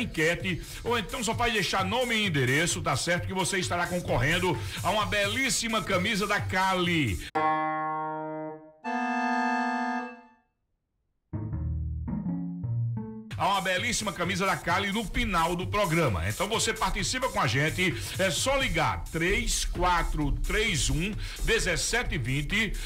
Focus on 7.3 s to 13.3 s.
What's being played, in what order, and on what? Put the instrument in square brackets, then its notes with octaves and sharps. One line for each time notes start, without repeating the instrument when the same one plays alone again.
[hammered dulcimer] D#3
[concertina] A#3 B3 A5
[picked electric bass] A2 D#3
A#1 D#2 D#3
E3 G3 G#3 A#3
F3 C#4
A#2
A3